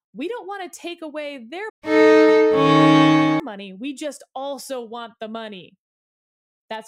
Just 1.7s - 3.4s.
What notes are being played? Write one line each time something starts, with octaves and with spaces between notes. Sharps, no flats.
D#4 A4
D#3 C#4